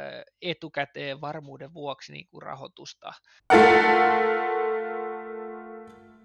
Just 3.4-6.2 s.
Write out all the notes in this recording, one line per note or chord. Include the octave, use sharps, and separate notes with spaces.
A3 F4 A4 A#4 F#5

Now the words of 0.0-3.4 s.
etukäteen varmuuden vuoksi niin kuin rahoitusta